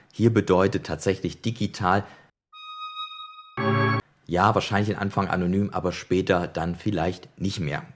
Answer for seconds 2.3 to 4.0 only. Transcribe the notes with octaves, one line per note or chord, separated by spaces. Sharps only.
D#6
A2 C#3 G4 C#5 C#6